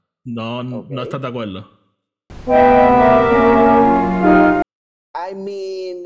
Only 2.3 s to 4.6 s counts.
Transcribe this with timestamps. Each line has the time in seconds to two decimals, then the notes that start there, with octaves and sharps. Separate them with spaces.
2.48 D2 C3 B3 D#5 E5 G5
2.96 A#4 D6
3.30 A#3 C#4
3.82 F#3 F4
4.22 B1 D#4 G4 F5 F6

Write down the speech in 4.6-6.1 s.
I mean.